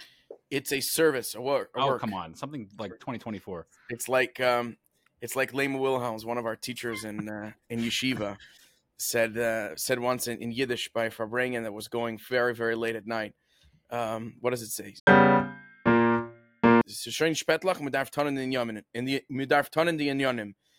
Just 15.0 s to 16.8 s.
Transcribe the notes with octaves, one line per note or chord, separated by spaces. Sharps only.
C#3 G3 B3 G6
A#2 A#3
A#2 A#3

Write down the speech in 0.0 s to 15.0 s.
It's a service, a work. A Oh work. come on, something like 2024. It's like um, it's like Lema Wilhelms, one of our teachers in uh, in yeshiva, said uh, said once in, in Yiddish by Farbrengen that was going very very late at night. Um, what does it say?